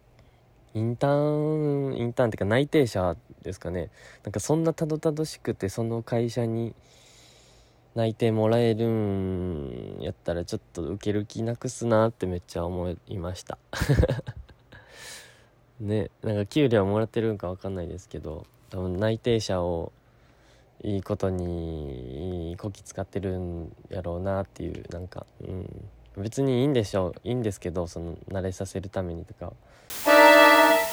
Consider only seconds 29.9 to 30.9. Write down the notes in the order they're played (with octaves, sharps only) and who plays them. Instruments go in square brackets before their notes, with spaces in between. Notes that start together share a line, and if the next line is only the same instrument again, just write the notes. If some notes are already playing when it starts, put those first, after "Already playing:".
[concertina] D4 D#4 D5 [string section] A#4 E5 A5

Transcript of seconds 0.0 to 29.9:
インターンインターンっていうか内定者ですかね。なんかそんなたどたどしくてその会社に内定もらえるんやったらちょっと受ける気なくすなってめっちゃ思いました。ねなんか給料もらってるんか分かんないですけど。内定者をいいことにこき使ってるんやろうなっていうなんか、うん、別にいいんでしょういいんですけどその慣れさせるためにとか